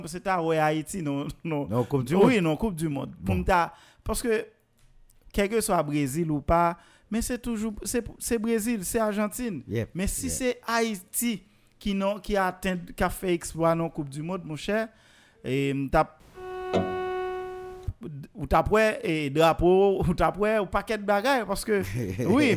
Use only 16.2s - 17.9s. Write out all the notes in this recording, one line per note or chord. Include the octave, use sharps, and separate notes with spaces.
F#4
F#2 A#3 E4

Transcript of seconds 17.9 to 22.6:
ou prêt et drapeau ou prêt ou paquet de bagages parce que oui